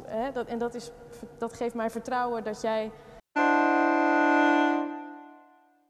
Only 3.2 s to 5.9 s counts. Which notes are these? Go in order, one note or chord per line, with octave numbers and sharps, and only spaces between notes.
D4 E4 C5 D#5 F#5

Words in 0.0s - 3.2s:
Hè, dat, en dat, is, dat geeft mij vertrouwen dat jij